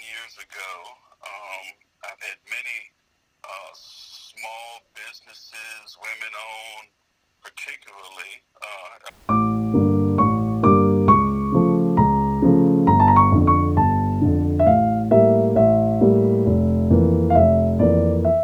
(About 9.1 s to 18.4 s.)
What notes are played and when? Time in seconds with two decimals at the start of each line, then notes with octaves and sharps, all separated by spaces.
9.29 A1 D6
9.73 G2 D3 G3 A#3
10.18 A1 C#6
10.63 G2 D3 G3 A#3 D6
11.07 C#2 C#6
11.52 C#3 F3 A3
11.97 C#2 A#5
12.42 C#3 F3 A3
12.87 G1 A#5
13.00 A5
13.08 A#5
13.16 C#6
13.32 F2 D3
13.47 C#6
13.76 G1 A5
14.21 F2 D3
14.59 E5
14.66 A1 F5
15.11 A2 G3 A#3 E5
15.55 A1 E5
16.01 A2 G3 A#3
16.46 F1
16.90 F2 E3 A#3
17.30 F5
17.35 F1 E5
17.79 F2 E3 A#3 D5
18.25 E5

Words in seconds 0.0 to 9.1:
years ago. Um, I've had many uh, small businesses, women owned, particularly. Uh,